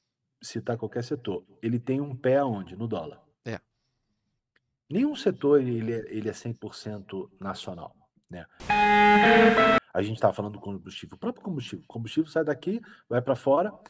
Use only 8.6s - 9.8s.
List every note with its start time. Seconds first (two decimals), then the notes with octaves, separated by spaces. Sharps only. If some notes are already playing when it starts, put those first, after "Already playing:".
8.70 G#3 G#5
9.23 A3 A#3
9.58 C3 E5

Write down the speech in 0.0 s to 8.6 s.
citar qualquer setor, ele tem um pé aonde? No dólar. Nenhum setor ele é, ele é 100% nacional. Né?